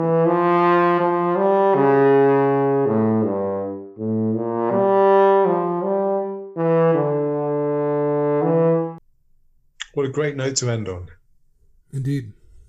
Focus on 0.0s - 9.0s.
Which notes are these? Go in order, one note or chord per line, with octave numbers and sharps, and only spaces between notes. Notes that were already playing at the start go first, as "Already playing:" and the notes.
Already playing: E3
F3
F3
G3
C#3
A2
G2
A2
A#2
G3
F3
G3
E3
D3
E3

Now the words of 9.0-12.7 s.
What a great note to end on. Indeed.